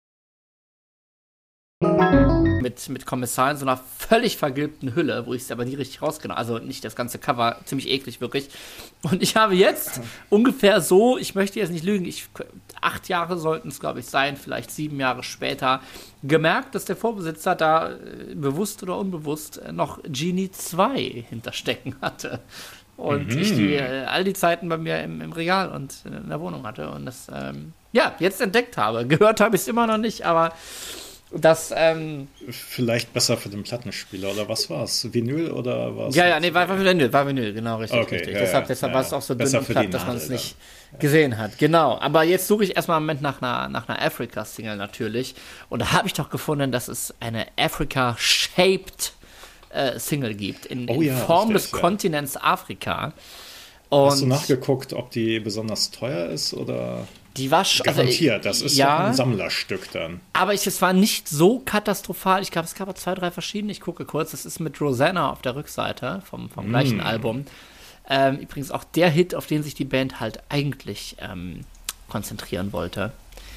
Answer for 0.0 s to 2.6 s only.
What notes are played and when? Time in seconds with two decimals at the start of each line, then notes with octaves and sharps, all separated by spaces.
1.82 E3 F#3 E4 G#4 D#5
1.98 F3 F#4 A#5 C6 E6 G#6
2.12 G1 C3 C#4
2.29 E4
2.43 F#2 A#6